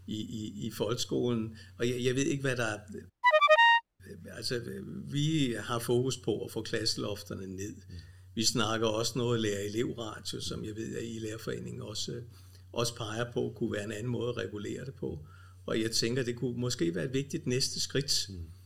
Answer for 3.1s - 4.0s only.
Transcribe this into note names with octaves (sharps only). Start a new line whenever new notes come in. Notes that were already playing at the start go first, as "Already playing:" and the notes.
B5
D#5
D6
D#5
A#5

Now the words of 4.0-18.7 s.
Altså, vi har fokus på at få klasselofterne ned. Mm. Vi snakker også noget lærer-elev-ratio, som jeg ved, at I lærerforeningen også, også peger på, kunne være en anden måde at regulere det på. Og jeg tænker, det kunne måske være et vigtigt næste skridt, mm.